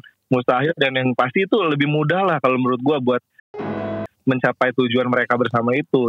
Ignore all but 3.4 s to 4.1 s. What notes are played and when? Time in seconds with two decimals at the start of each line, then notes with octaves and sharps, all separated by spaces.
3.54 G#4
3.58 G#1 G#2 E3 A3 F#4
3.77 E4